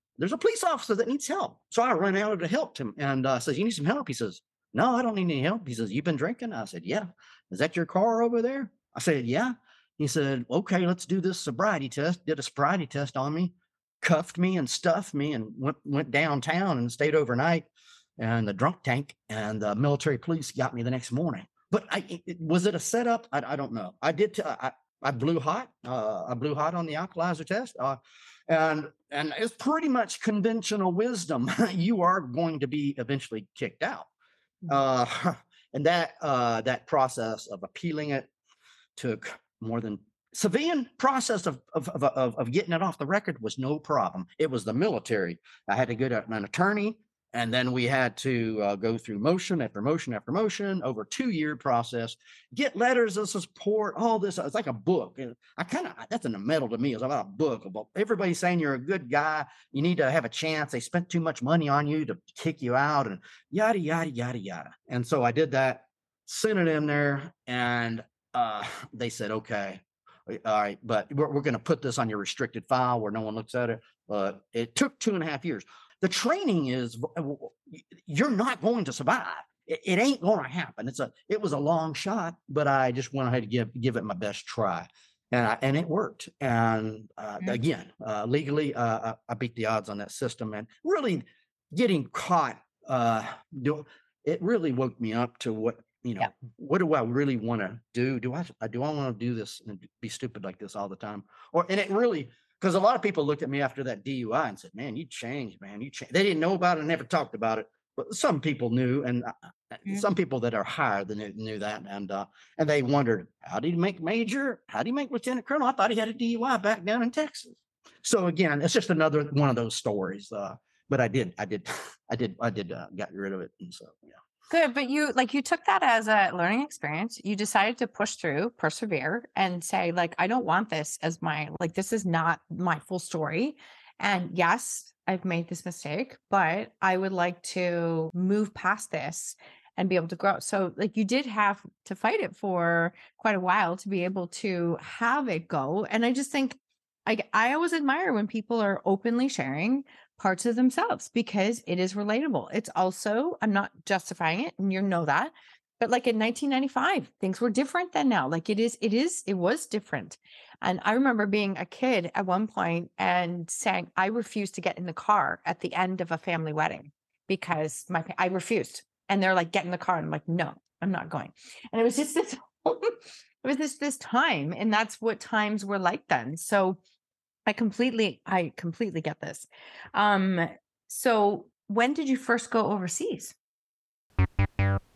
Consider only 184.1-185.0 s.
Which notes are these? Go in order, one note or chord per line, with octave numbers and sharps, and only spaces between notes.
F#2
G2
G2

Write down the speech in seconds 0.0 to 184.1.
there's a police officer that needs help. So I ran out to help him and uh, says, You need some help? He says, No, I don't need any help. He says, You've been drinking? I said, Yeah. Is that your car over there? I said, Yeah. He said, Okay, let's do this sobriety test. Did a sobriety test on me, cuffed me and stuffed me, and went, went downtown and stayed overnight and the drunk tank and the military police got me the next morning. But I, it, was it a setup? I, I don't know. I did. T- I, I blew hot. Uh, I blew hot on the alkalizer test. Uh, and and it's pretty much conventional wisdom. you are going to be eventually kicked out. Uh, and that uh, that process of appealing it took more than civilian process of, of, of, of, getting it off the record was no problem. It was the military. I had to get an attorney and then we had to uh, go through motion after motion after motion over two year process, get letters of support, all this. It's like a book. And I kind of, that's in the metal to me. It's about a book about everybody saying you're a good guy. You need to have a chance. They spent too much money on you to kick you out and yada, yada, yada, yada. And so I did that, sent it in there, and uh, they said, okay, all right, but we're, we're going to put this on your restricted file where no one looks at it. But it took two and a half years the training is you're not going to survive. It, it ain't going to happen. It's a it was a long shot, but I just went ahead to give give it my best try, and I, and it worked. And uh, mm-hmm. again, uh, legally, uh, I beat the odds on that system, and really getting caught. Uh, do, it really woke me up to what you know. Yeah. What do I really want to do? Do I do I want to do this and be stupid like this all the time? Or and it really because a lot of people looked at me after that DUI and said, "Man, you changed, man. You changed." They didn't know about it, and never talked about it, but some people knew, and uh, uh, mm-hmm. some people that are higher than knew, knew that, and uh, and they wondered, "How did he make major? How did he make lieutenant colonel? I thought he had a DUI back down in Texas." So again, it's just another one of those stories. Uh, but I did, I did, I did, I did uh, get rid of it, and so yeah. Good, but you like you took that as a learning experience. You decided to push through, persevere, and say, like, I don't want this as my like this is not my full story. And yes, I've made this mistake, but I would like to move past this and be able to grow. So, like, you did have to fight it for quite a while to be able to have it go. And I just think I, I always admire when people are openly sharing parts of themselves because it is relatable. It's also, I'm not justifying it, and you know that, but like in 1995, things were different than now. Like it is, it is, it was different. And I remember being a kid at one point and saying, I refused to get in the car at the end of a family wedding because my, I refused. And they're like, get in the car. And I'm like, no, I'm not going. And it was just this it was this this time and that's what times were like then so i completely i completely get this um so when did you first go overseas